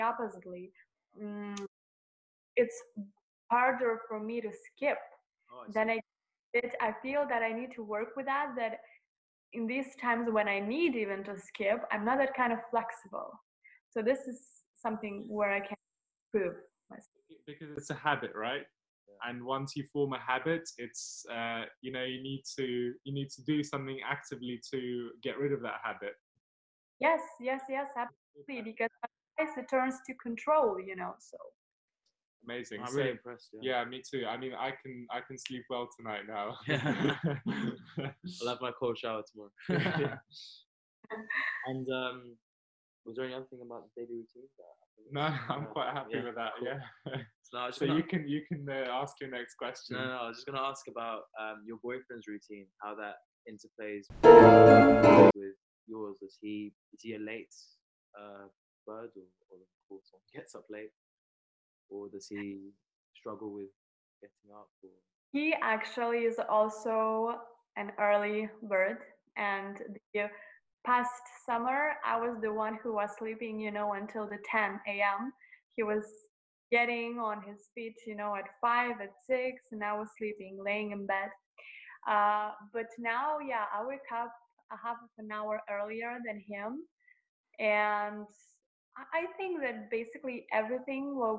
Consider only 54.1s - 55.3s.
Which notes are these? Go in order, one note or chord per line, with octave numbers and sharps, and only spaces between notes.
D#3 B3 E4 F4 A4 A#4
A2 D5 F5
A3 C#4 C#5 F5
A2
C3 D#3 G3 G#3 D4 E4
F3 G#3 C4 A4 B4 C5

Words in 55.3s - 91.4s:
with yours. Is he is he a late uh, bird, or, or of course one gets up late, or does he struggle with getting up? Or he actually is also an early bird. And the past summer, I was the one who was sleeping, you know, until the 10 a.m. He was getting on his feet, you know, at five, at six, and I was sleeping, laying in bed. Uh, but now, yeah, I wake up a half of an hour earlier than him. And I- think that basically everything what